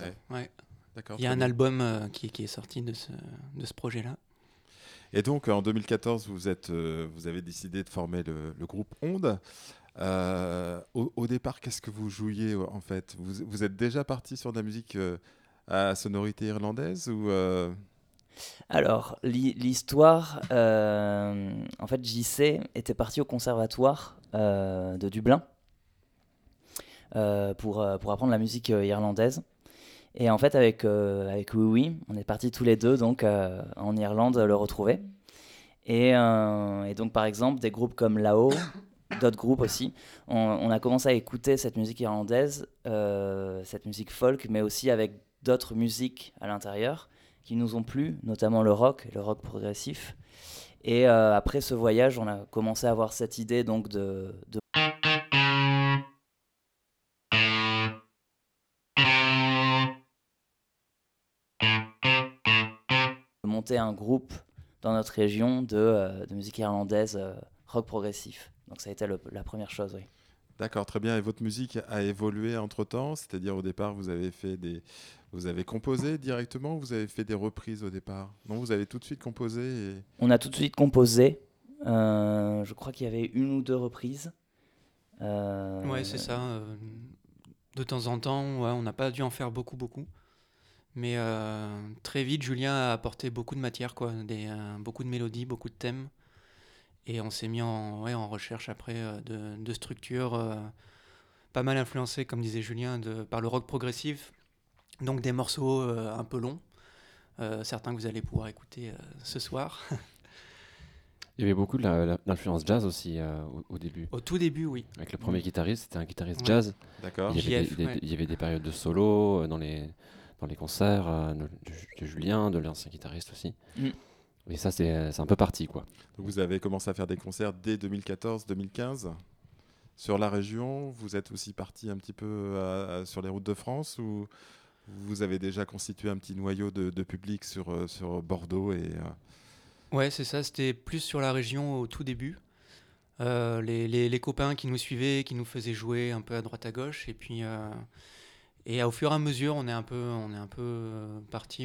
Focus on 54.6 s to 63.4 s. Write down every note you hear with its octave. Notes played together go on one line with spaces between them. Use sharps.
D#3
D#3
C#3
A2
C#3
C3
A2
C3
A2
C3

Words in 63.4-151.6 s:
monter un groupe dans notre région de, euh, de musique irlandaise euh, rock progressif. Donc ça a été le- la première chose, oui. D'accord, très bien. Et votre musique a évolué entre temps C'est-à-dire, au départ, vous avez fait des. Vous avez composé directement ou vous avez fait des reprises au départ? Non, vous avez tout de suite composé et... On a tout de suite composé. Je crois qu'il y avait une ou deux reprises. Euh, Ouais, c'est ça. euh, de temps en temps, on n'a pas dû en faire beaucoup, beaucoup. Mais euh, très vite, Julien a apporté beaucoup de matière, beaucoup de mélodies, beaucoup de thèmes. Et on s'est mis en, recherche après de, structures pas mal influencées, comme disait Julien, par le rock progressif. Donc des morceaux un peu longs, certains que vous allez pouvoir écouter ce soir. Il y avait beaucoup de l'influence jazz aussi euh, au, au début. Au tout début, oui. Avec le premier guitariste, c'était un guitariste Ouais. jazz. D'accord. Il y, avait des, des- ouais. il y avait des périodes de solo euh, dans les, dans les concerts euh, de, de Julien, de l'ancien guitariste aussi. Mm. Et ça, c'est un peu parti, quoi. Donc vous avez commencé à faire des concerts dès 2014-2015 sur la région. Vous êtes aussi parti un petit peu sur les routes de France ou vous avez déjà constitué un petit noyau de, public sur, sur Bordeaux et, euh, Ouais, c'est ça. C'était plus sur la région au tout début. Euh, les, les, les, copains qui nous suivaient, qui nous faisaient jouer un peu à droite à gauche. Et puis, et au fur et à mesure, on est un peu, on est un peu parti.